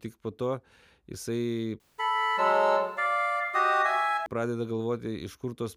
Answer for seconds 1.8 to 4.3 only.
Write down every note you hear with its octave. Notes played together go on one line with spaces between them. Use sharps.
A4 B5
F#3 G#3 A4 E6
D5 F5
F#4 G4 D#5 D#6
E5 G#5